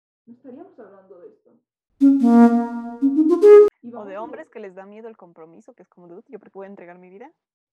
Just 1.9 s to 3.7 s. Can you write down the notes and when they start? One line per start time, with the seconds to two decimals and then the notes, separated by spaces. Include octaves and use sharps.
2.01 C#4
2.21 A#3
3.02 C#4
3.15 D#4
3.29 F4
3.42 G#4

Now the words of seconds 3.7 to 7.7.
o de hombres que les da miedo el compromiso, que es como, yo puedo entregar mi vida.